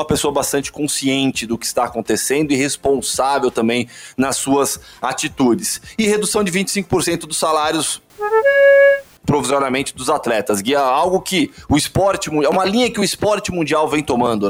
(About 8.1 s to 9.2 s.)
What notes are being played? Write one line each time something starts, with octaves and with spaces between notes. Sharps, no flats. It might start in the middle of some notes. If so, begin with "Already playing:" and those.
G#4
A4
C#5